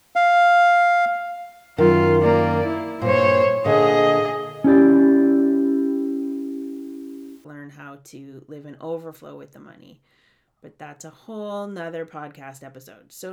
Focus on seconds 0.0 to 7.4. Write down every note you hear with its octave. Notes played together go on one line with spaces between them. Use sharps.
F5
F#2 D#3 F4
A#3 D5
E4
G2 A#2 C5 C#5
A#2 D3 G#4 D#5
C#4 E4 G4 D5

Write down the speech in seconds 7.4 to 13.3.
learn how to live in overflow with the money. But that's a whole nother podcast episode. So,